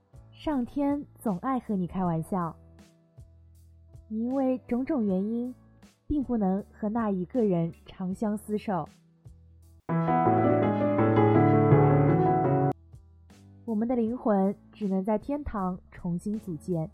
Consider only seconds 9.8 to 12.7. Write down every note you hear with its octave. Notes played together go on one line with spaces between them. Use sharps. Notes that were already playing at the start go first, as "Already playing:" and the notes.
E3 E4
B3 E4
A2 F#4
E4
D4
F#4
G#3 G#4
D4
A2 A4
A2 G#4
D3 E4
A3
D2 G#4
A4
C#4
E3 F#4
F#4
B3 E4
C#3 F#4